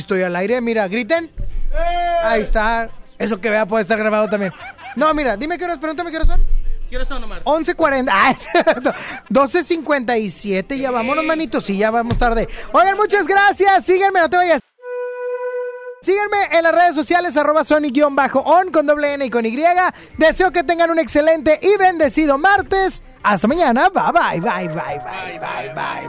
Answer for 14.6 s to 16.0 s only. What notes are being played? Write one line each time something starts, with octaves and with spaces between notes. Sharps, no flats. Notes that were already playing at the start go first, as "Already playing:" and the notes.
B4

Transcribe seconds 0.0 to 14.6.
estoy al aire. Mira, griten. Ahí está. Eso que vea puede estar grabado también. No, mira, dime qué horas, pregúntame qué horas son. ¿Qué horas son, Omar? 11.40. Ah, es cierto. 12.57. Ya vámonos, manitos. Sí, ya vamos tarde. Oigan, muchas gracias. Síganme, no te vayas.